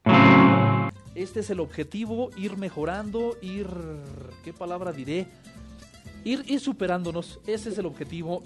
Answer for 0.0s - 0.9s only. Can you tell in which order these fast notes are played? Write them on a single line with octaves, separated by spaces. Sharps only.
A2 F#3 C#3 C4